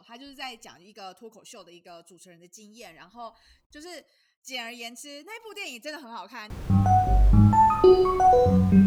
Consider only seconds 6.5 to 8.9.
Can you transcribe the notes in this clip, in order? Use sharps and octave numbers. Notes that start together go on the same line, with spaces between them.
G2
F#5
G1
G#2
A5
D#6
F#4
C#6
F#5
B4
F#2
G3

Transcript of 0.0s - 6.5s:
它就是在讲一个脱口秀的一个主持人的经验，然后就是简而言之，那部电影真的很好看。